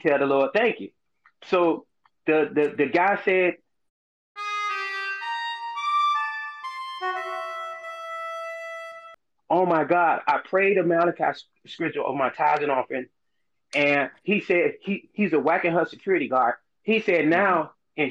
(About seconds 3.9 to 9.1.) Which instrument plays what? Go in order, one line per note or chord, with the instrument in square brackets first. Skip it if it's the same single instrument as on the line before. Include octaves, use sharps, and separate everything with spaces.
[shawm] G#4
G4
A#5
D6
A5
[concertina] C6
F#4
E5
E5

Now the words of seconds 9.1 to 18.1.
"Oh my God, I prayed a Malachi scripture of my tithes and offering." And he said he he's a Wackenhut security guard. He said now, and